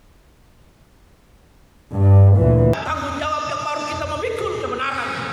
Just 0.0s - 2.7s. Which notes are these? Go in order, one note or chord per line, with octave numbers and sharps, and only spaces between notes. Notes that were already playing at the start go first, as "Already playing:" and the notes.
G2
D2 A#2 E3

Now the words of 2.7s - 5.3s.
tanggung jawab yang baru kita memikul kebenaran.